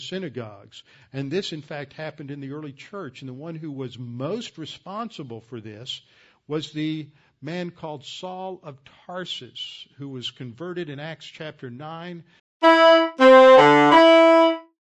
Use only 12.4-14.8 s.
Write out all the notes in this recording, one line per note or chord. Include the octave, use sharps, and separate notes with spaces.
E4
C4
D3
E4